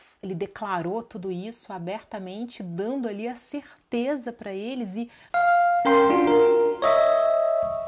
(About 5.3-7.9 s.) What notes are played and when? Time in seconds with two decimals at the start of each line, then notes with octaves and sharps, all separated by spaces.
5.34 F5
5.85 C#4 A#4 G5 C6
6.10 D4 F4 F#4
6.27 A#4
6.82 C#5 D#5 E5